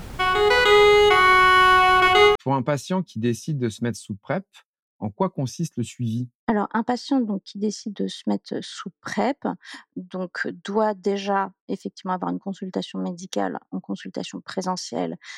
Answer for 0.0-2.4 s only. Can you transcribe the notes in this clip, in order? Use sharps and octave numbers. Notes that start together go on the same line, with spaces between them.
F#4
G#4
B4
G#4
F#4
F#4
G#4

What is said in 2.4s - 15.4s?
Pour un patient qui décide de se mettre sous PrEP, en quoi consiste le suivi? Alors, un patient donc qui décide de se mettre sous PrEP, donc doit déjà effectivement avoir une consultation médicale en consultation présentielle